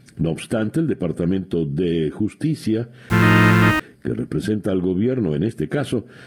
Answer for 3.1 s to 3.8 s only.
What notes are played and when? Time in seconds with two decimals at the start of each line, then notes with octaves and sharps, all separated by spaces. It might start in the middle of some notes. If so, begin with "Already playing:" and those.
Already playing: A2 F3
3.22 D#4
3.62 D#4